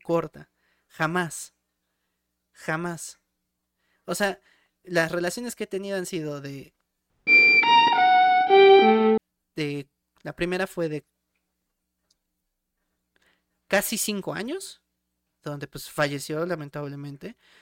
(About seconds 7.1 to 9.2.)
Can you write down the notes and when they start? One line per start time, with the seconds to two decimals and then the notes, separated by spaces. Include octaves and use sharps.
7.29 D7
7.66 A#5
7.95 F#5
8.49 G4 G5
8.82 A3